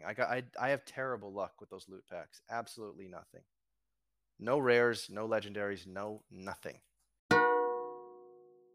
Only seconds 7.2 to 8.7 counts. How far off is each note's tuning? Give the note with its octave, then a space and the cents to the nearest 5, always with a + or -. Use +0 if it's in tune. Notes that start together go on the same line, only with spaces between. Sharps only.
F#4 -20 B4 -40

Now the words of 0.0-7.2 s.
I got I I have terrible luck with those loot packs. Absolutely nothing. No rares, no legendaries, no nothing.